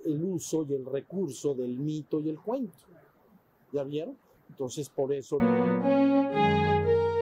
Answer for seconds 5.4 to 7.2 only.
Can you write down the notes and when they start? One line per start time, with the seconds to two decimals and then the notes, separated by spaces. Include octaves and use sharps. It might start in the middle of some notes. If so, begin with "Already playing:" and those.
Already playing: A#2 F#3 A#3 B3
5.83 C#4
6.33 F#2 D#3 G#3 G#4
6.84 A#4